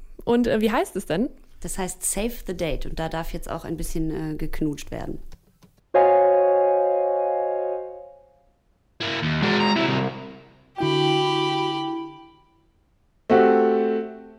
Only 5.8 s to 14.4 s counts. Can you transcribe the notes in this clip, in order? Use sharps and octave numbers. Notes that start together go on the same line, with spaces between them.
F#4 C5 C#5 D#5 F5 G#5
A#3 E4
D#2
G#3 D4 F#4 A#4
A#5
C3 F#3 E4
C2
D3 E4 F#4 G4 G5 B5
A3 C4 F#4 G4